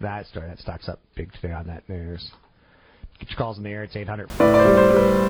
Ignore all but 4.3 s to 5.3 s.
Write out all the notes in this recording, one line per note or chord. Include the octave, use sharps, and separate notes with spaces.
A2 B4 D5
D5
C5
G3
C5
G3
B4